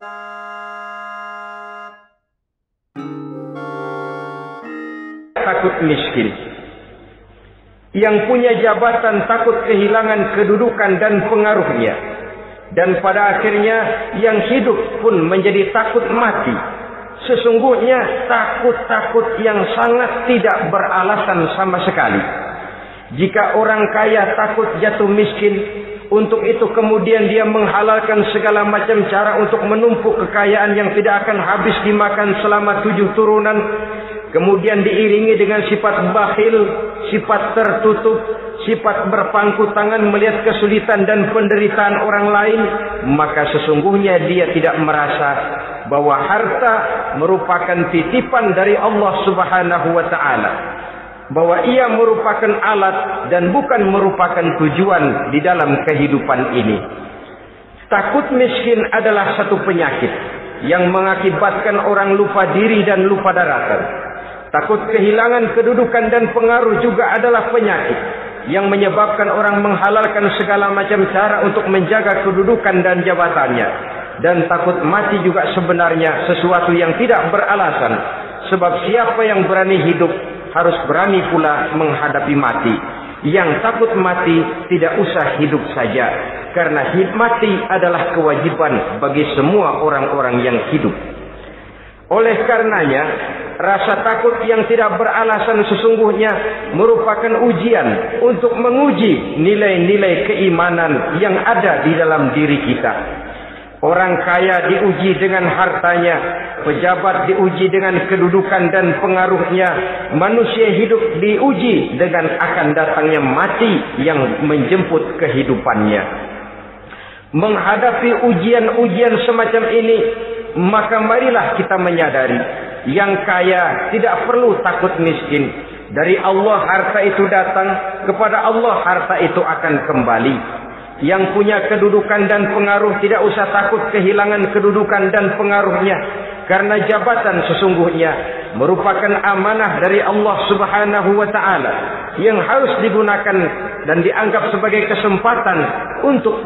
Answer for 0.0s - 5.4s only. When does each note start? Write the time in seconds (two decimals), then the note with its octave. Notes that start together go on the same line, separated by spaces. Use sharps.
0.01 G#3 G#4 F5
2.96 D3 D#3 C#4 G#4 E6
3.29 G4 A#4 C5
3.55 D4 F5 C#6
4.62 A#3 D#4 G#4 D#5